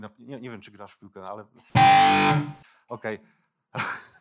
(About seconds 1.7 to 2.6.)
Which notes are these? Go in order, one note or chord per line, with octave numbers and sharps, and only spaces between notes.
D3 G5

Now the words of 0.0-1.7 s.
No, nie, nie wiem, czy grasz w piłkę, no, ale